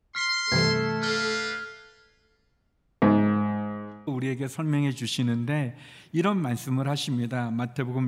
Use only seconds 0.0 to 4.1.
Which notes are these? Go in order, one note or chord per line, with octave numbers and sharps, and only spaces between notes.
C6 F6 B6 C7
G2 C3 E3 A3 A4 G#6
D4 B4 F5 F6 G7
G#2